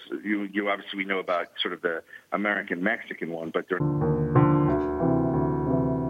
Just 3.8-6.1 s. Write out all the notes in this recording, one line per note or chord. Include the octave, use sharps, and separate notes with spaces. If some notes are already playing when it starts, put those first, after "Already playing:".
Already playing: D#2 D3 F3
D#2
D3 F3
D2
C3 E3
D2
C3 E3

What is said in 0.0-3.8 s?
You, you obviously we know about sort of the American Mexican one, but there are